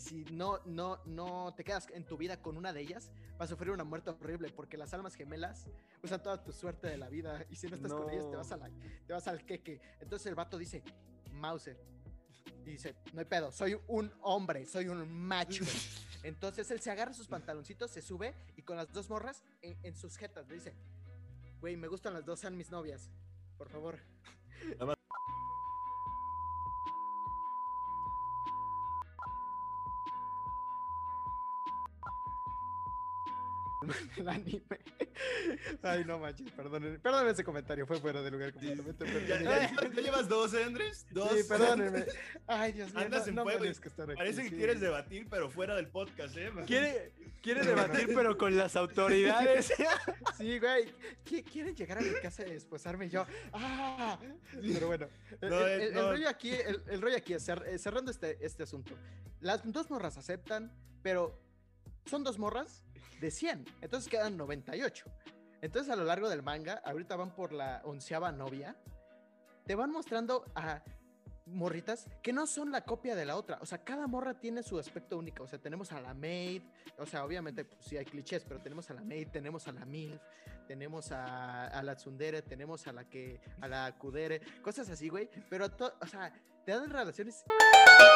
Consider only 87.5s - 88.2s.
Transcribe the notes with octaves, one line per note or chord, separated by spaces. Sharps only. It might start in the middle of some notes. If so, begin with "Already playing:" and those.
Already playing: A4
A5
G5
F#5
D#5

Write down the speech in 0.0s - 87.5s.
si no, no, no te quedas en tu vida con una de ellas, vas a sufrir una muerte horrible porque las almas gemelas usan toda tu suerte de la vida. Y si no estás con ellas, te vas, a la, te vas al queque. Entonces el vato dice, Mauser. Y dice, no hay pedo, soy un hombre, soy un macho. Entonces él se agarra sus pantaloncitos, se sube y con las dos morras en, en sus jetas le dice, Güey, me gustan las dos, sean mis novias. Por favor. el anime. Ay, no manches, perdónenme. Perdónenme ese comentario, fue fuera de lugar completamente. ¿Ya, llevas dos, eh, Andrés? Dos. Sí, perdónenme. Ay, Dios mío. Andas en fuego. Parece que quieres debatir, pero fuera del podcast, ¿eh? Quiere, quiere debatir, pero con las autoridades. sí, güey. Quieren llegar a mi casa y desposarme yo. ¡Ah! Pero bueno, el, rollo aquí, el, rollo aquí es cerrando este, este asunto. Las dos morras aceptan, pero son dos morras de 100, entonces quedan 98. Entonces a lo largo del manga, ahorita van por la onceava novia, te van mostrando a morritas que no son la copia de la otra. O sea, cada morra tiene su aspecto único. O sea, tenemos a la maid, o sea, obviamente pues, sí hay clichés, pero tenemos a la maid, tenemos a la milf, tenemos a, la tsundere, tenemos a la que, a la kudere, cosas así, güey. Pero, o sea, te dan relaciones